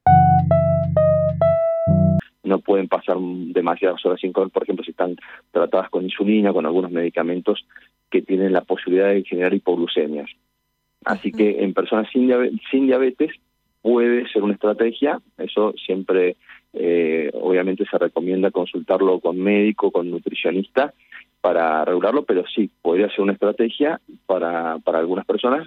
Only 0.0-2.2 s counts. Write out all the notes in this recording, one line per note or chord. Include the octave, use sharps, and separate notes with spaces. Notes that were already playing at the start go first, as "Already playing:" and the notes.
F#2 C#3 E3 F#5
E5
D#5
E5
F#2 D#3 F#3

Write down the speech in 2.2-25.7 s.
no pueden pasar demasiadas horas sin comer, por ejemplo, si están tratadas con insulina, con algunos medicamentos que tienen la posibilidad de generar hipoglucemias. Así que en personas sin diabetes, sin diabetes puede ser una estrategia, eso siempre eh, obviamente se recomienda consultarlo con médico, con nutricionista, para regularlo, pero sí, podría ser una estrategia para, para algunas personas.